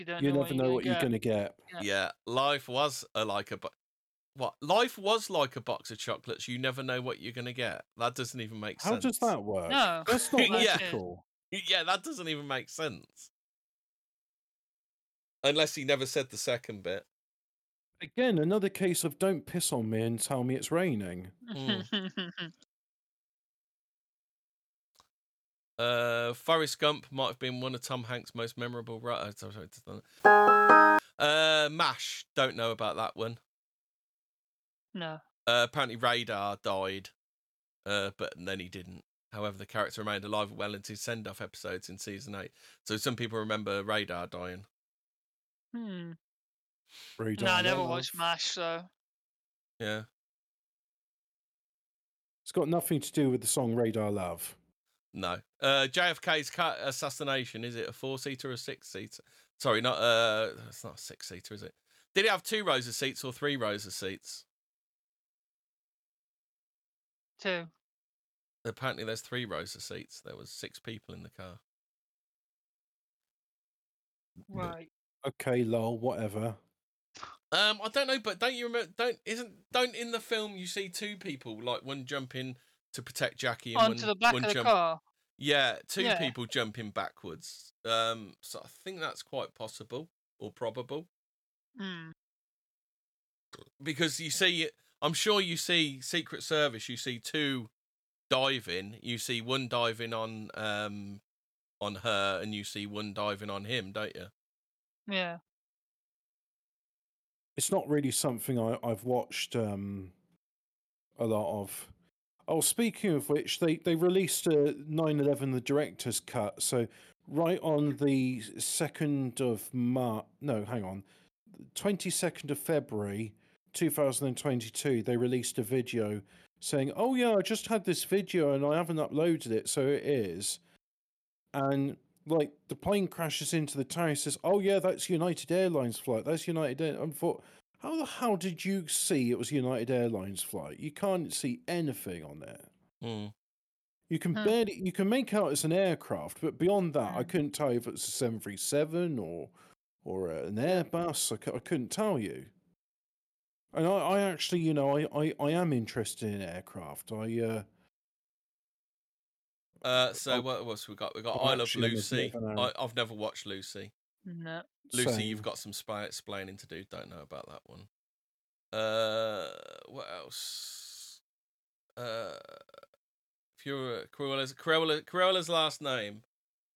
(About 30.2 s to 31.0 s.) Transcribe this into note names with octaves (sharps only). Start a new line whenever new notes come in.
G#3 G#5
E6
D#4 D#6